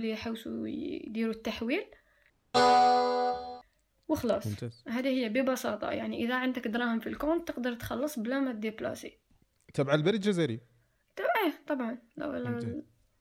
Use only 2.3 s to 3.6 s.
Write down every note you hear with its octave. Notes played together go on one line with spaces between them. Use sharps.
B3 D4 G#4 B4 F#5